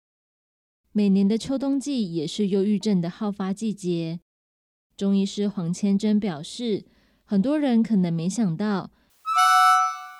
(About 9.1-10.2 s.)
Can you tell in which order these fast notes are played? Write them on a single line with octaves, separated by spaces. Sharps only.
E6 D6 F#5